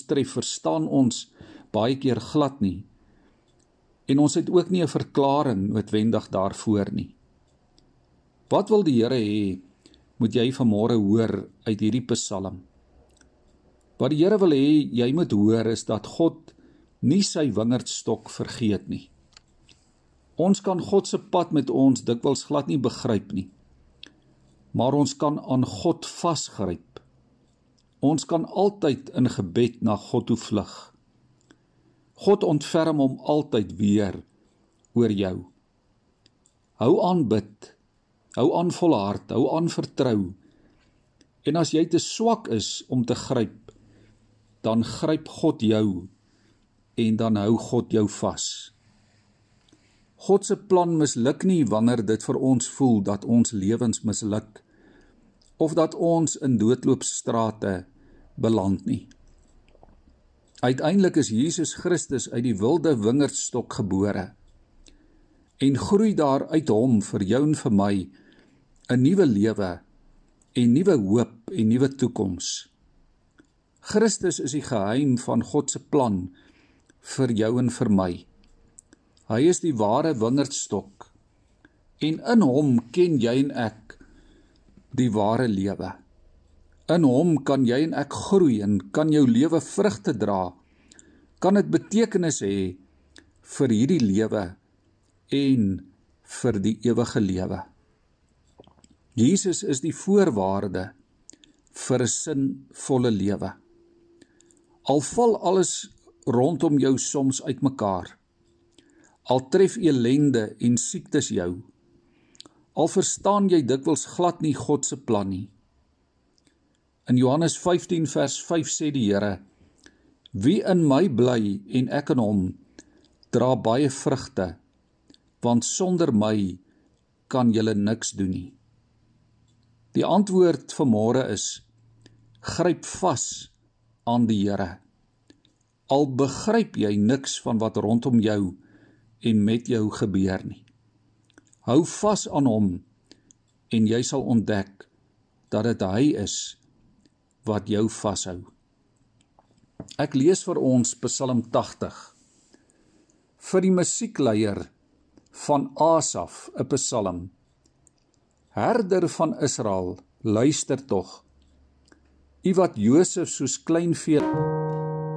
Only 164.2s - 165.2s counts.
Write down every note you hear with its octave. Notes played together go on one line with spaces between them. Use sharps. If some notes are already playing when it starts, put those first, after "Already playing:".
Already playing: F#3 D#4
D#3